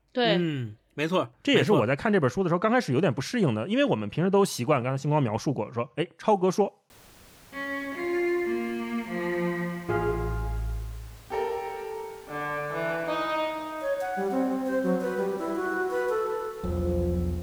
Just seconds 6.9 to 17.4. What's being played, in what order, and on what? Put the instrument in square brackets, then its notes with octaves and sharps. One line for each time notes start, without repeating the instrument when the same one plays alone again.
[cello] C#4
F4
A#3
F3
[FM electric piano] A1 [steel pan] F4 G#4 F5
[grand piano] G4 A4 A#4
[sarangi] D3
E3
D#4
[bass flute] C#5
F#5
G3
C4
C5
F#3
B4
G3
E4
F#4
B4
A4
[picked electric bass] E1 B1 [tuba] F3